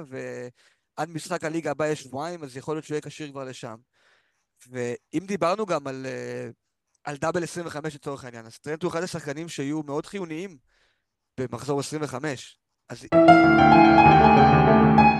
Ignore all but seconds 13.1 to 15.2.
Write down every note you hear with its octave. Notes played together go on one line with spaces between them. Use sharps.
E3 E5
E3 F5
D2
D2 G5
E3 G#5
G5
D2
G#5
D#2
G5
A3 G#5
C#3 G5
D#2
A3
D#2
G#5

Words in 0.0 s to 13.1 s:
ועד משחק הליגה הבא יש שבועיים, אז יכול להיות שהוא יהיה כשיר כבר לשם. ואם דיברנו גם על, אה, על דאבל 25 לצורך העניין, אז טרנט הוא אחד השחקנים שיהיו מאוד חיוניים במחזור 25. אז